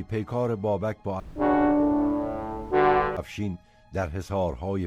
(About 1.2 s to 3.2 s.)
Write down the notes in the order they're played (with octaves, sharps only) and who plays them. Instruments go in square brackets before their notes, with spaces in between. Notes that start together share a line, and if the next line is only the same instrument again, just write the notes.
[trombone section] D#2 C#3 F#4 [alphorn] D4
[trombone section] A2
[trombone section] G2 D3 [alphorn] F#4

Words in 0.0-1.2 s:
پیکار بابک با